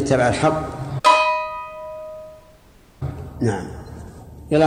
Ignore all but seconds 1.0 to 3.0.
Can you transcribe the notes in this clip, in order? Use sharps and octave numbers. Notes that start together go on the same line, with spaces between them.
D#5 B5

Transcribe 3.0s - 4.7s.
نعم. يلا